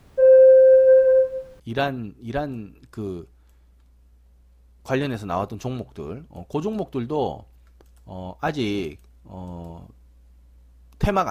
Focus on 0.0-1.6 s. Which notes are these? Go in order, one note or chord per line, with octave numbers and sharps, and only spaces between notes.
C5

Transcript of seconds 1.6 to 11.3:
이란 이란 그 관련해서 나왔던 종목들, 어, 그 종목들도 어, 아직 어, 테마가